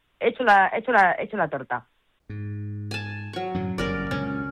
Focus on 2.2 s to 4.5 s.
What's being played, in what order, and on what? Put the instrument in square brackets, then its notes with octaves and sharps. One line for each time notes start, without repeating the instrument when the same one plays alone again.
[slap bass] G#2
[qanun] G#5 A5
F#3 C#6
[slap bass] F#2 A2 D3
[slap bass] F#1 G2 [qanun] C#4 A#4 D5
[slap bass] C#2 A#2 D3 [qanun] C#4